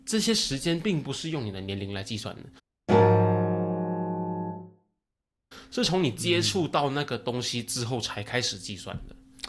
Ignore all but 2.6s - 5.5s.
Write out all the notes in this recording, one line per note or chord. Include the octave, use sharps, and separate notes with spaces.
G#2 F3 F#3 G#4 A#4 A5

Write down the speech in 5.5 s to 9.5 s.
是从你接触到那个东西之后才开始计算的。